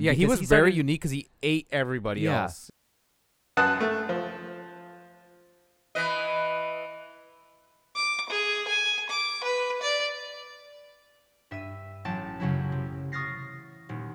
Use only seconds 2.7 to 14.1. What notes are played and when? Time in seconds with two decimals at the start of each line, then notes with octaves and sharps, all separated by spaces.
3.57 F#2 B4 F#5 A5 D#6 F#6
3.80 A3
4.09 F3
5.95 E3 B4 D#5
7.95 D6
8.29 G#4
8.68 G#5
9.10 D6
9.44 B4
9.82 D5
11.51 G2 E5 E6 D#7
12.05 A1 F#3 G5 A5 A6
12.40 F#2 C#3 F#3 E4
12.72 C3
13.12 C#6 D#6 F6 A6 A#6 C7
13.89 D#1